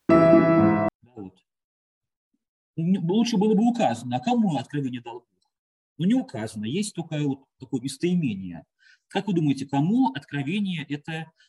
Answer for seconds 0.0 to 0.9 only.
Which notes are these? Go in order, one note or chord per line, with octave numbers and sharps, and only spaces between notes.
E3 E5
E3
G#2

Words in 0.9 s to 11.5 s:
Да, вот. Лучше было бы указано, а кому откровение дал Бог? Но не указано, есть только вот такое местоимение. Как вы думаете, кому откровение это